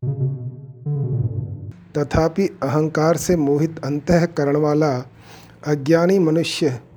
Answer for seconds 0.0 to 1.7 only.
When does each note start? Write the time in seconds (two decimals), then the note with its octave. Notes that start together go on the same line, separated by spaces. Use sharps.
0.02 B2
0.07 C#3
0.20 B2
0.86 D3
0.95 C#3
1.03 B2
1.12 A#2
1.21 G2
1.34 G2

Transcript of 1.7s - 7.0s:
तथापि अहंकार से मोहित अंतकरण वाला अज्ञानी मनुष्य